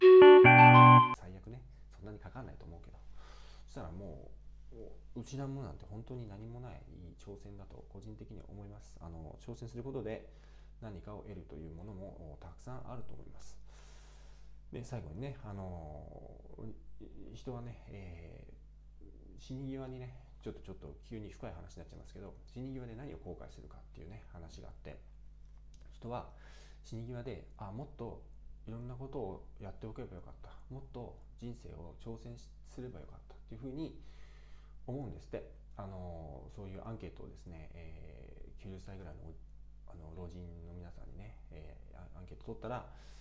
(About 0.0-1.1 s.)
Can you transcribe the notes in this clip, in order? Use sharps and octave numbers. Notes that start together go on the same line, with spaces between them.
F#4
D4
B2 D4 G5
A5
C6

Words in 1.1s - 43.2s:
最悪ね。そんなにかかんないと思うけど。そしたらもう失うものなんて本当に何もない挑戦だと個人的には思います。あの挑戦することで何かを得るというものもたくさんあると思います。で最後にね、あの人はね、えー、死に際にねちょっとちょっと急に深い話になっちゃいますけど死に際で何を後悔するかっていうね話があって人は死に際であもっといろんなことをやっておけばよかった。もっと人生を挑戦すればよかった。っていうふうに思うんですって。あのそういうアンケートをですね、えー、90歳ぐらいの あの老人の皆さんにね、えー、アンケート取ったら